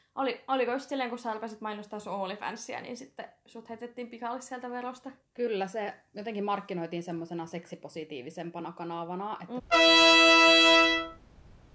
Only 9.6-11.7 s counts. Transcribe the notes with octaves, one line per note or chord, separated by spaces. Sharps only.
E4 B4 E5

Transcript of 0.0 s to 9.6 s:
oli, oliko just silleen, kun sä alkaisit mainostaa sun OnlyFansia, niin sitten sut heitettiin pikalle sieltä verosta. Kyllä se jotenkin markkinoitiin semmoisena seksipositiivisempana kanavana, että Mm.